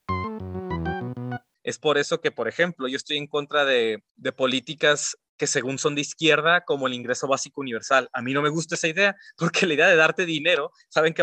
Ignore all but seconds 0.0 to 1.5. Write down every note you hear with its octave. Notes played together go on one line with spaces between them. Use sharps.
F#2 C6
A3
F#2
F#3
E2 B5
F#3 G5
B2
B2
F#5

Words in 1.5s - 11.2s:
Es por eso que, por ejemplo, yo estoy en contra de, de políticas que según son de izquierda, como el ingreso básico universal. A mí no me gusta esa idea, porque la idea de darte dinero, ¿saben qué